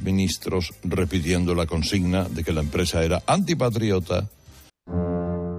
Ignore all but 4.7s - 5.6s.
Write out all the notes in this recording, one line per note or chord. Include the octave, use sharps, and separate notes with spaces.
F2